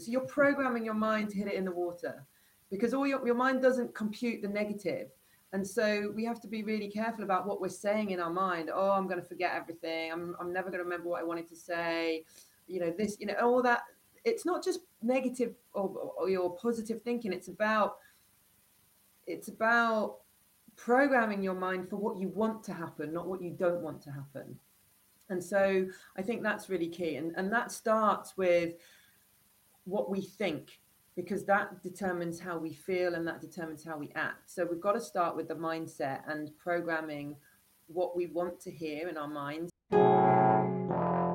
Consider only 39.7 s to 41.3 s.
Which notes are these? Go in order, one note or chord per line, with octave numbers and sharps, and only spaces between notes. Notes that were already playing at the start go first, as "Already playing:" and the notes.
A2 C3 F#3 G#4
F1 F3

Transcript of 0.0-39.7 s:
So you're programming your mind to hit it in the water because all your, your mind doesn't compute the negative. And so we have to be really careful about what we're saying in our mind. Oh i'm going to forget everything. I'm, I'm never going to remember what i wanted to say. You know this you know all that it's not just negative or, or your positive thinking. It's about it's about programming your mind for what you want to happen not what you don't want to happen. And so i think that's really key. And, and that starts with what we think because that determines how we feel and that determines how we act so we've got to start with the mindset and programming what we want to hear in our mind.